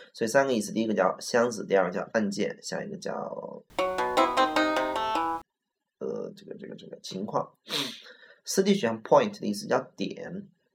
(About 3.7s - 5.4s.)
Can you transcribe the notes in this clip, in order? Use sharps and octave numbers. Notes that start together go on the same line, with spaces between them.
F#3
B2
B3 C4 E4
D#3 C4
C3 D#4
C3
A3
E3